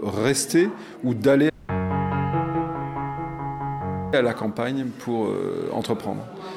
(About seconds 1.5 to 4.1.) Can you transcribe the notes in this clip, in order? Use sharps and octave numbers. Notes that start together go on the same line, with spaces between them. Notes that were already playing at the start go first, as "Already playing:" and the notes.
F#2
C#3
C#3
E3
E3
C#3
C#3
E3
C#3
C#3
F#2